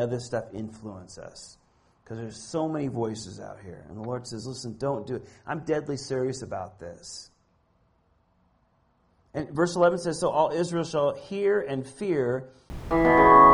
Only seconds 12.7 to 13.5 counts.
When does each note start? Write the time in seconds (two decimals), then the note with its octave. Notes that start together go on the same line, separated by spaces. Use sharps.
12.91 E3
13.05 B2
13.17 C#3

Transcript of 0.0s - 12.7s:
other stuff influence us because there's so many voices out here. And the Lord says, listen, don't do it. I'm deadly serious about this. And verse 11 says, So all Israel shall hear and fear,